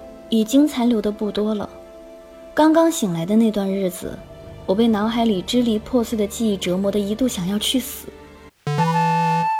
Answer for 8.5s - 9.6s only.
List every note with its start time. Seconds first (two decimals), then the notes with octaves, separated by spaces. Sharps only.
8.67 D3
8.78 E3 A5
8.86 B5
8.94 A5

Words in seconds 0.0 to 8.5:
已经残留的不多了。刚刚醒来的那段日子，我被脑海里支离破碎的记忆折磨的，一度想要去死。